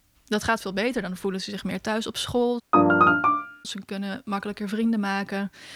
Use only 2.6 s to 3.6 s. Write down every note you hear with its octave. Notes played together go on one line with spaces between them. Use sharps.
G2 F3 A#3 D4 D#6
F6
D#6
F6
D6